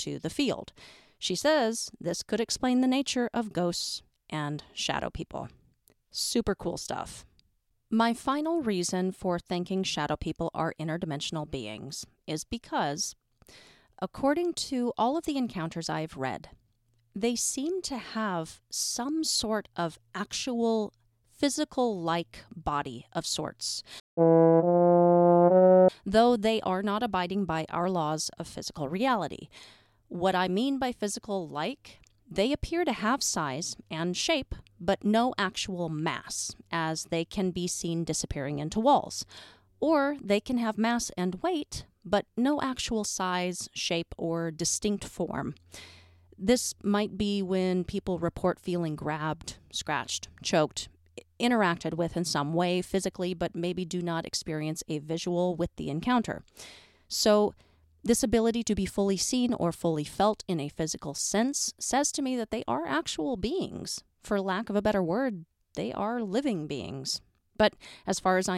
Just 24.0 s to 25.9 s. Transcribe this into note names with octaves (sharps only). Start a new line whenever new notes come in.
E3
F3
F#3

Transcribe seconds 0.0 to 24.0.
to the field. She says this could explain the nature of ghosts and shadow people. Super cool stuff. My final reason for thinking shadow people are interdimensional beings is because, according to all of the encounters I've read, they seem to have some sort of actual physical like body of sorts,